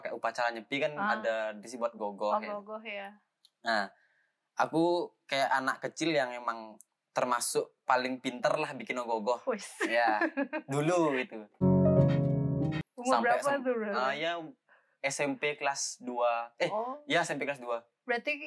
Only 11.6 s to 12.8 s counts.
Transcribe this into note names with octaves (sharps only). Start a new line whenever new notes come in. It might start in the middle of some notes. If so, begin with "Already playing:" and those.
Already playing: F#1 F#2 C#3 F#3 C#4 C#5
D#5
E1 E2 C#3 C#5
D#3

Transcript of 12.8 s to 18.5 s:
umur Sampai berapa tuh berarti? Ah, ya SMP kelas 2. Eh, oh ya SMP kelas 2. berarti